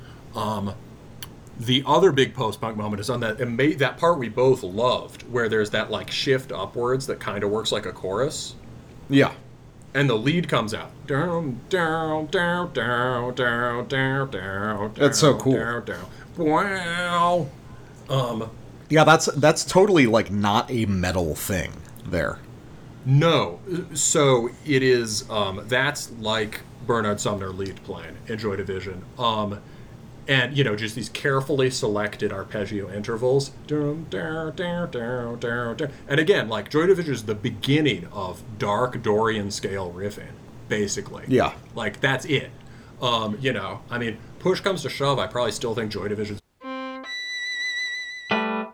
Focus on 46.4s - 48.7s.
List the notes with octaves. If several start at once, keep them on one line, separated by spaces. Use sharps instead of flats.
C4
B6
G3 A3 B4